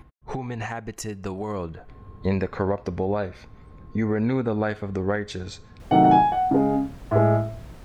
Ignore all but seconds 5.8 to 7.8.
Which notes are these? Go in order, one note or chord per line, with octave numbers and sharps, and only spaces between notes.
C3 D#3 F#3 A3 F#5
F#5
G#5
F#5
C#3 G#3
A2 G#3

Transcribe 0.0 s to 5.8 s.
whom inhabited the world in the corruptible life. You renew the life of the righteous